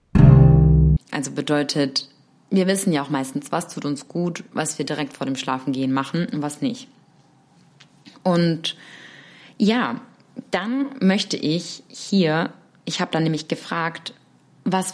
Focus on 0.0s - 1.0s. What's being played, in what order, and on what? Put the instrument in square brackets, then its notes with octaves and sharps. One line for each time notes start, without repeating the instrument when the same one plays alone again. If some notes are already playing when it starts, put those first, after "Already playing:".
[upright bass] C2 D#3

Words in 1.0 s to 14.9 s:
Also bedeutet, wir wissen ja auch meistens, was tut uns gut, was wir direkt vor dem Schlafengehen machen und was nicht. Und ja, dann möchte ich hier, ich habe dann nämlich gefragt, was